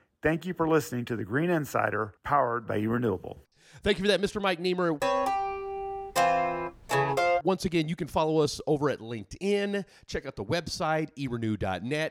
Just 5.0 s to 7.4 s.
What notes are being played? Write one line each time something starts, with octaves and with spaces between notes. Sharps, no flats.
C4 B4 C#5
G4
E3 C4 F4 C5
C#3 E3 A3
F3 C5 F5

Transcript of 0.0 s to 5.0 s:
thank you for listening to the Green Insider powered by eRenewable. Thank you for that, Mr. Mike Niemer.